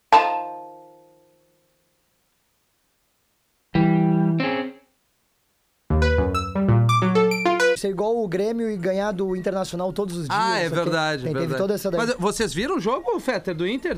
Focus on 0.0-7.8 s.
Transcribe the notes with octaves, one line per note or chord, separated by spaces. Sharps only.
D#3 F3 A5
E3 G3
C4 C#4 G#4
D#2
B4
F#2
E6
G3
A#2
D6
F#3
A4
D7
F4
B4